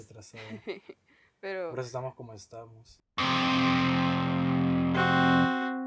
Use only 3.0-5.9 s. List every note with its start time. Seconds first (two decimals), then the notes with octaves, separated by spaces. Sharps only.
3.18 F2 C3 C4
4.94 C4 F#4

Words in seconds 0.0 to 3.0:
retrasado. Pero Por eso estamos como estamos.